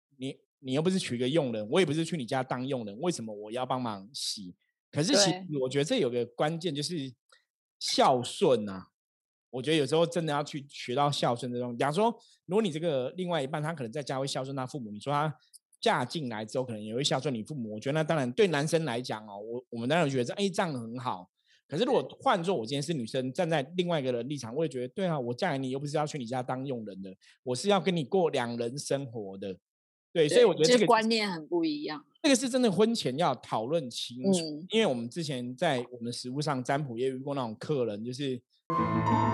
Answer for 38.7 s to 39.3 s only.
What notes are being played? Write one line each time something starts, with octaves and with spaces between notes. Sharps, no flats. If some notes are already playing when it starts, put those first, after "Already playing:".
Already playing: E3 C6
A2
A2
A#5
A3